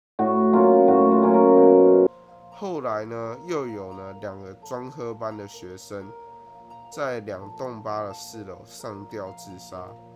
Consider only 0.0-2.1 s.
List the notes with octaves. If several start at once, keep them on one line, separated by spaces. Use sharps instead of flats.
A2 F#4
F#3 A#3 C#4 F4
A2 F#4
F4
F#3 A#3 C#4
A#4
B2